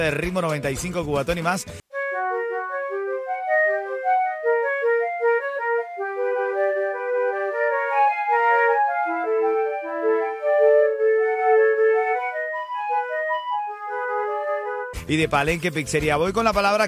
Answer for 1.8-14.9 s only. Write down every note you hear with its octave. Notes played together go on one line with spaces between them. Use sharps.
C#5
F#4
A#4
F#4
C#5
G4
C5
F#5
D#5
G4
C5
F#5
D#5
A#4
C#5
A#4
F5
A#4
C#5
A#4
F5
G4
B4
G4
D5
G4
B4
G4
D5
A#4
C#5
G#5
F5
A#4
C#5
G#5
F5
E4
A4
G5
D5
E4
A4
G5
D5
A4
C#5
A4
F#5
A4
C#5
A4
F#5
B4
D#5
B5
G#5
B4
D#5
B5
G#5
G#4
B4
G#4
D5
G#4
B4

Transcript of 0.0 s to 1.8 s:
de Ritmo 95, Cubatón y más,